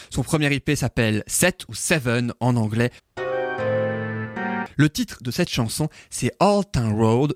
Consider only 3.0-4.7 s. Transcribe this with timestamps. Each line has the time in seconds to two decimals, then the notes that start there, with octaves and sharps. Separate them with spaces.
3.17 C3 D#4 F#4
3.32 G5
3.58 A2 D#3 C4
4.36 F#3 G3 A#3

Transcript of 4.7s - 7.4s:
Le titre de cette chanson, c'est All Town Road.